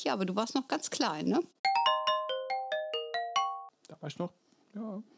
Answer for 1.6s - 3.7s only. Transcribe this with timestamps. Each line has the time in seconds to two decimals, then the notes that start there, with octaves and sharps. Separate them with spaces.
1.65 G5
1.76 A#5
1.86 D#5 C6
2.07 D#5 C6
2.29 C5
2.50 G5
2.72 D#5
2.94 A#4
3.14 F5
3.36 G5 C#6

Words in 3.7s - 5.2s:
Da war ich noch, ja,